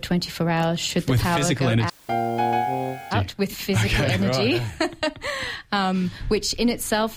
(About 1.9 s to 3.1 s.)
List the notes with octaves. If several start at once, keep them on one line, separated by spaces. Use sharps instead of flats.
A#2 F5 G5
F#5 G#5
F#5 G#5
C3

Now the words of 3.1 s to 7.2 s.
out with physical Okay, energy right. um, which in itself